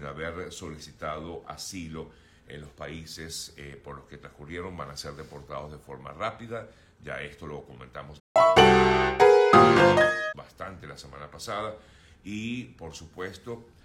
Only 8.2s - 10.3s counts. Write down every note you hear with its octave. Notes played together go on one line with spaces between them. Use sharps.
E5 B5 C#6
C2 F#4 G4 A4 D7 F#7
G#4 A#4 B4 F#5
G#1 A#2 G4 F5 D#6
G1 F4 C5
D#5 G#6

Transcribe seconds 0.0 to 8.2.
haber solicitado asilo en los países eh, por los que transcurrieron van a ser deportados de forma rápida. Ya esto lo comentamos